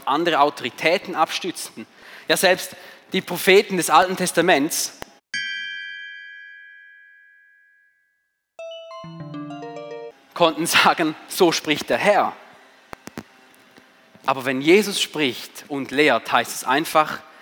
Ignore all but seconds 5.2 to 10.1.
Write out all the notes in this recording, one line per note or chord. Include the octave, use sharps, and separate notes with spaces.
G6 G#6 B6 C#7 D7 G7
E5
F#7
C6
E3
D3
D4
F5
A#4
D5
A#4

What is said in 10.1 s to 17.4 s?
konnten sagen, so spricht der Herr. Aber wenn Jesus spricht und lehrt, heißt es einfach,